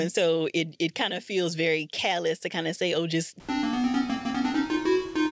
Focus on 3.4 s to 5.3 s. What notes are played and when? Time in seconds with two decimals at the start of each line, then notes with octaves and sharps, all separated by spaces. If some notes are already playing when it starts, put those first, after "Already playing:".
3.49 C4 D4
3.63 A#3
3.73 B3
3.84 C4
3.94 B3 C#4
4.09 A#3 C4
4.24 A#3 C4
4.34 B3 C#4
4.45 C4 D4
4.54 C#4 D#4
4.70 D#4 F4
4.85 E4 F#4
5.15 D#4 F4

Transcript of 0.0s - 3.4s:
and so it it kind of feels very callous to kind of say oh just